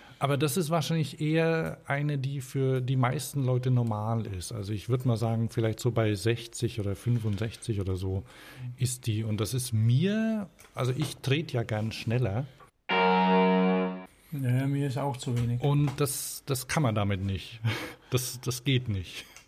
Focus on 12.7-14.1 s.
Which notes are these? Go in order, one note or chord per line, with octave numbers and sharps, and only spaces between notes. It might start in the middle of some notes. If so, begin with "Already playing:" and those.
F#2 A#4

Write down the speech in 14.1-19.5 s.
Ja, mir ist auch zu wenig. Und das, das kann man damit nicht. Das, das geht nicht.